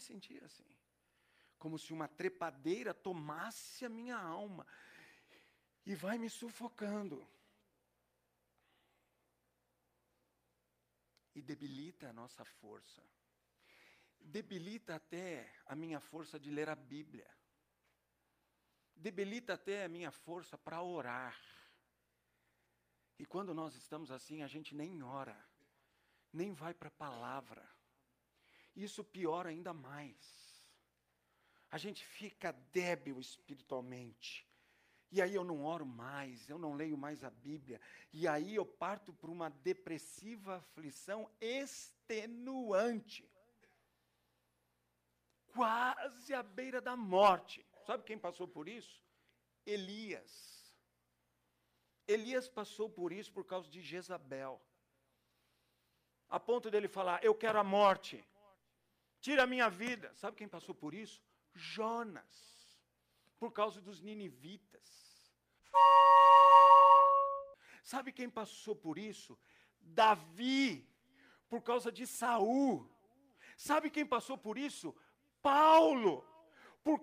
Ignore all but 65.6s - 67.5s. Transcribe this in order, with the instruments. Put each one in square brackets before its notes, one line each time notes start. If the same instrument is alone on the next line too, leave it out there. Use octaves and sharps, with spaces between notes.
[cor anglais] C#5 [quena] A#5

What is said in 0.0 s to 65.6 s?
senti assim. Como se uma trepadeira tomasse a minha alma e vai me sufocando. E debilita a nossa força. Debilita até a minha força de ler a Bíblia. Debilita até a minha força para orar. E quando nós estamos assim, a gente nem ora, nem vai para a palavra. Isso piora ainda mais. A gente fica débil espiritualmente. E aí eu não oro mais, eu não leio mais a Bíblia. E aí eu parto para uma depressiva aflição extenuante. quase à beira da morte. Sabe quem passou por isso? Elias. Elias passou por isso por causa de Jezabel. A ponto dele falar: Eu quero a morte, tira a minha vida. Sabe quem passou por isso? Jonas, por causa dos ninivitas.